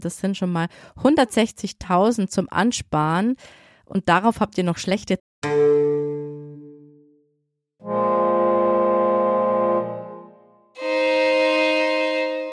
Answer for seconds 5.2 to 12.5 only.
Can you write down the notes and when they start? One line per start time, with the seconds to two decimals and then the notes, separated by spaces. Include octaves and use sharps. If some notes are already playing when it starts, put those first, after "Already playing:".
5.43 D3
7.82 A#2 F3 G#3
10.80 D#4 C5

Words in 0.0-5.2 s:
das sind schon mal 160.000 zum Ansparen. Und darauf habt ihr noch schlechte